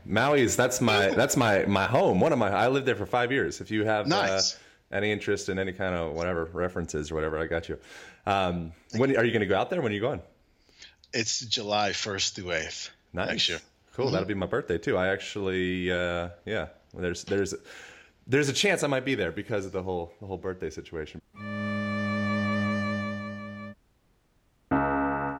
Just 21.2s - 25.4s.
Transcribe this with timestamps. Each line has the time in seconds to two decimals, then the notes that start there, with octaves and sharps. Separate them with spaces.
21.37 G#2 D5
24.71 C#2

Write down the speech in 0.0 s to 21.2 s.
Maui's that's my that's my my home. One of my I lived there for five years. If you have Nice. uh, any interest in any kind of whatever references or whatever, I got you. Um, when are you going to go out there? When are you going? It's July 1st through 8th Nice. next year. Cool. That'll be my birthday too. I actually, uh, yeah. There's there's there's a chance I might be there because of the whole the whole birthday situation.